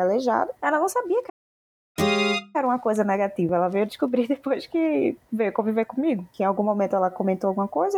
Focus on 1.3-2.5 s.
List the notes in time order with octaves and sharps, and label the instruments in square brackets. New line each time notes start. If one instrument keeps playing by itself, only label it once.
[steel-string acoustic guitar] G#3 G4 C#5 [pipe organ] F5 D#6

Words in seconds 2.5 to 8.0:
era uma coisa negativa. Ela veio descobrir depois que veio conviver comigo. Que em algum momento ela comentou alguma coisa,